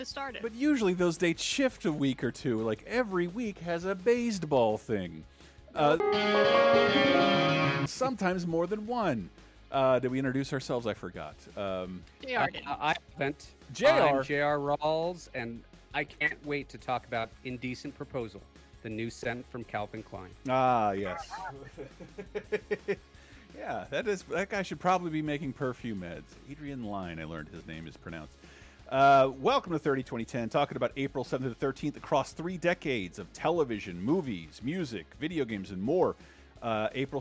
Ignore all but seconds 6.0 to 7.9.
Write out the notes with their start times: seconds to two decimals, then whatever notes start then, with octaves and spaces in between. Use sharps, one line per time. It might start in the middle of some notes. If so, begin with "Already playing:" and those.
Already playing: G4 G#4
6.14 G#3
6.34 C#5
6.45 A#3
6.54 C#5
6.74 A#3 G#4
6.89 G3
6.94 C#4
7.04 F3
7.14 F4
7.20 G3
7.34 D#3
7.49 D#3
7.64 C#3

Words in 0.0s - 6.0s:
has started. But usually those dates shift a week or two. Like every week has a baseball thing. Uh,